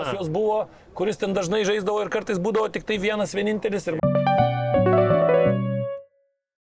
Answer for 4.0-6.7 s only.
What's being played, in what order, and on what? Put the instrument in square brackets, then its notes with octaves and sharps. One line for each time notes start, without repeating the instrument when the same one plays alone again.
[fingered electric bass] C#3 F#3 B3 [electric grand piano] D5
[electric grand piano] D5
G5
[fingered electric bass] B2 A3 C#4 [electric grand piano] F#5
[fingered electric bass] A2 F#3 B3 D4 [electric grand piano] C#5
[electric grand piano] F#4
E5
D5
[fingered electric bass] E3 A3 D4 [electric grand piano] D5
[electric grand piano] D5
B4
C#5
[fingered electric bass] B2 G3 C#4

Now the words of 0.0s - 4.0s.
pas juos buvo, kuris ten dažnai žaisdavo ir kartais būdavo tik tai vienas vienintelis ir